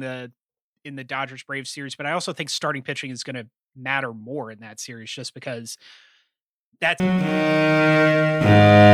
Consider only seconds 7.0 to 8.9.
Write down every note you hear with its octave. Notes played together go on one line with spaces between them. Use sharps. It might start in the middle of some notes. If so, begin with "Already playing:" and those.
Already playing: F#3
D#3
G#2